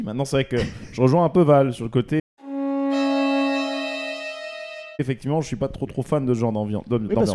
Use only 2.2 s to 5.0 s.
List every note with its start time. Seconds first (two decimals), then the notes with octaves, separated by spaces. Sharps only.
2.44 C#4
2.91 D#5 E5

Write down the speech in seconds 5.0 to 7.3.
Effectivement, je suis pas trop trop fan de ce genre d'ambi- d'am- Oui, parce que